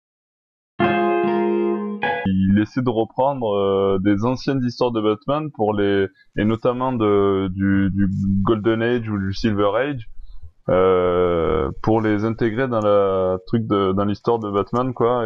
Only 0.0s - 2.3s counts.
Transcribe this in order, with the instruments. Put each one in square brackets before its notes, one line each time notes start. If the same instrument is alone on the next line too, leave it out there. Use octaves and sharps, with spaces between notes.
[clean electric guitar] G#3 C#5 [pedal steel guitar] F4 G#4 C5
[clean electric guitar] G#3 A#4
[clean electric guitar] B4 C#5 F5 [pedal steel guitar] G#5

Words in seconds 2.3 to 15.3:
il essaie de reprendre euh, des anciennes histoires de Batman pour les et notamment de du, du Golden Age ou du Silver Age euh, pour les intégrer dans la truc de dans l'histoire de Batman quoi.